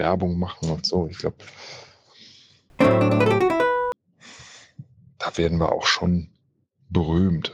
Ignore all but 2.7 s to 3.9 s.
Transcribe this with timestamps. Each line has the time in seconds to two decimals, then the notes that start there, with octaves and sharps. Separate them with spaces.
2.80 A2 F#3 A3 C4 D4
2.91 E4
3.01 D4
3.11 D4
3.20 B4
3.26 A4
3.30 G4
3.40 F#4
3.50 E4
3.60 B4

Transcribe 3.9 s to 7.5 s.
da werden wir auch schon berühmt